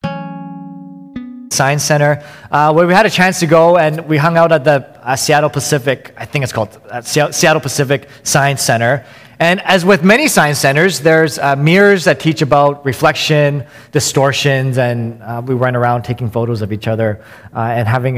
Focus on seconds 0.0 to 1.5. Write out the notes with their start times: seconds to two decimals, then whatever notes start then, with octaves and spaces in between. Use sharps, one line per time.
0.04 E3 F#3 A3 C#4
1.16 B3